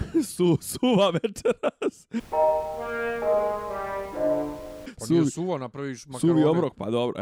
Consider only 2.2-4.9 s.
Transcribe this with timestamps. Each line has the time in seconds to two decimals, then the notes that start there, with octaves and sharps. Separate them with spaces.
2.32 G4 A#4 D#5 G5 A#5
2.78 A#3
3.22 G#3 G4 A#4 D#5 G#5
3.67 G3
4.12 D3 D4 F4 C5 D#5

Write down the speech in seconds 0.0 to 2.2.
su, suva večeras.